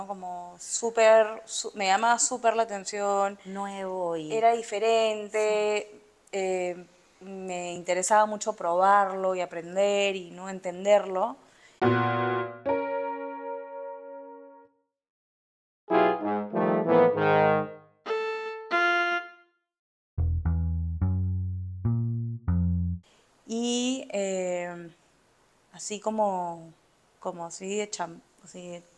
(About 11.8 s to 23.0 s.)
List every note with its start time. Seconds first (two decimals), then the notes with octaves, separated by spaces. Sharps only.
11.82 A#2 B3 F#4
12.66 C#4 A#4
15.91 B2 F#3 E4 F4 G4 G#4
16.22 G#2
16.54 D#3 F3 G3 A3
16.86 A2 E3 F3 A#3 B3
17.15 G#2 D#3
18.06 A4
18.71 F4
20.18 E1
20.45 E2
21.02 F#2
21.85 A#2
22.48 F2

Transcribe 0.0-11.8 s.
Como súper, su- me llamaba súper la atención. Nuevo y... Era diferente, eh, me interesaba mucho probarlo y aprender y no entenderlo.